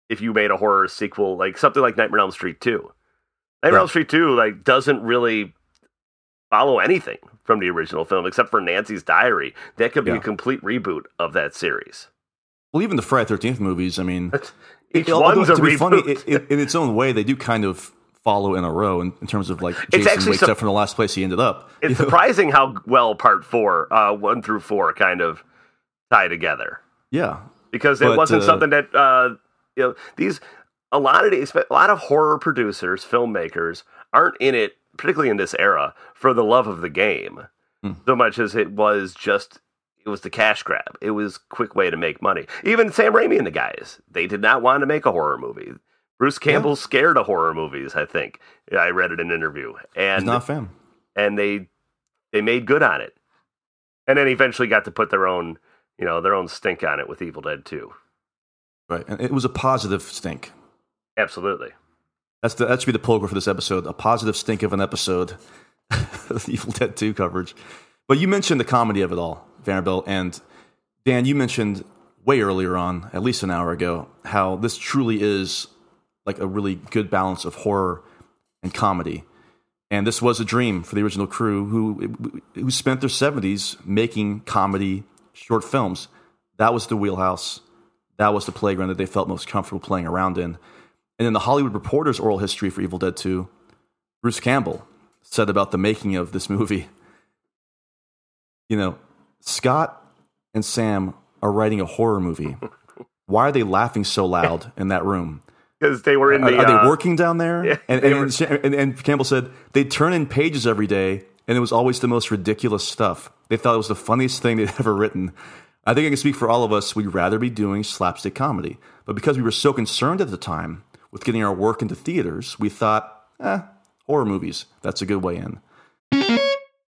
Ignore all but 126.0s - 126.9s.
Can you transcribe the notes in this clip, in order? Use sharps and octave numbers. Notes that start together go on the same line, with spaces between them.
C#4
G4
A#3
C#5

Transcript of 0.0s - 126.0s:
if you made a horror sequel, like something like Nightmare on Elm Street Two. Nightmare on Yeah. Elm Street Two, like doesn't really follow anything from the original film except for Nancy's Diary. That could be Yeah. a complete reboot of that series. Well, even the Friday Thirteenth movies. I mean, Each although, one's a to be funny, it, it, in its own way, they do kind of follow in a row in, in terms of like Jason actually wakes up from the last place he ended up. It's You know? surprising how well part four, uh, one through four, kind of tie together Yeah, because it But, wasn't uh, something that uh, you know these a lot of these a lot of horror producers, filmmakers aren't in it, particularly in this era, for the love of the game Hmm. so much as it was just it was the cash grab. It was quick way to make money. Even Sam Raimi and the guys, they did not want to make a horror movie. Bruce Campbell's scared of horror movies. I think I read it in an interview, he's and not a fan. and they they made good on it, and then eventually got to put their own you know their own stink on it with Evil Dead Two. Right, and it was a positive stink. Absolutely. That's the, that should be the poker for this episode. A positive stink of an episode, Evil Dead Two coverage. But you mentioned the comedy of it all, Vanderbilt, and Dan. You mentioned way earlier on, at least an hour ago, how this truly is like a really good balance of horror and comedy. And this was a dream for the original crew who who spent their seventies making comedy short films. That was the wheelhouse. That was the playground that they felt most comfortable playing around in. And in the Hollywood Reporter's oral history for Evil Dead 2, Bruce Campbell said about the making of this movie, you know, Scott and Sam are writing a horror movie. Why are they laughing so loud in that room? Because they were in the. are uh, they working down there? yeah, and, and, were- and, and, Campbell said they'd turn in pages every day, and it was always the most ridiculous stuff. They thought it was the funniest thing they'd ever written. I think I can speak for all of us. We'd rather be doing slapstick comedy. But because we were so concerned at the time with getting our work into theaters, we thought, eh, horror movies, that's a good way in.